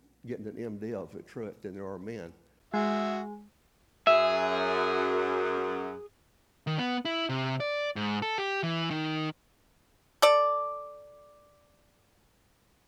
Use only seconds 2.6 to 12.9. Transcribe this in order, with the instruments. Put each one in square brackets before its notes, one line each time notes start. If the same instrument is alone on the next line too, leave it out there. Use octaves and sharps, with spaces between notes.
[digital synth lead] G#3 [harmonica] F#4 G#4 E5
[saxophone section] F#2 [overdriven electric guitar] G#4 [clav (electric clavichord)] E5
[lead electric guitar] D#3
B3
E4
C3
D5
G#2
A4
G4
E3
D#3
[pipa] A4 D5